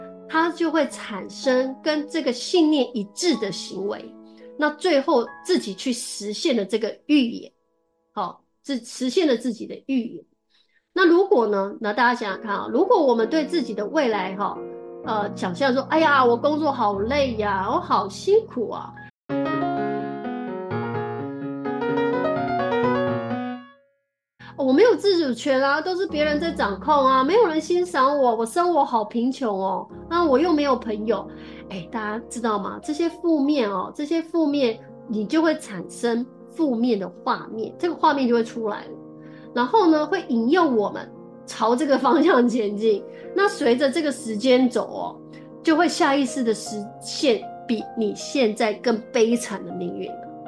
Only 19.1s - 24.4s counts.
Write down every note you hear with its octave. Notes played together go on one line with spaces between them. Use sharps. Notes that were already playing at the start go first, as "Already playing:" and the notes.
C#3 C#4
D#4
C#3
F4
G#3
G#3
B3
F#3
A#2 G#4
A#4
A#2 G#4
C#3
C#3
B3 G#4
A#4
C#3
A#4
F#3 B4
D#5
B2 F5
F5
B3 C#5
A#4
B2 B4
C#5
A#2
B3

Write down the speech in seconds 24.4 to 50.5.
我没有自主权啊，都是别人在掌控啊，没有人欣赏我，我生活好贫穷哦，那我又没有朋友，哎，大家知道吗？这些负面哦，这些负面，你就会产生负面的画面，这个画面就会出来了，然后呢，会引诱我们朝这个方向前进。那随着这个时间走哦。就会下意识的实现比你现在更悲惨的命运，